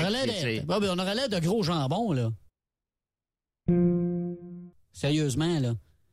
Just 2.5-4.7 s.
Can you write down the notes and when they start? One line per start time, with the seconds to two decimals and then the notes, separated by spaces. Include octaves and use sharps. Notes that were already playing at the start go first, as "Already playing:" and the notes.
3.68 F3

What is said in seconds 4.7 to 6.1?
Sérieusement, là.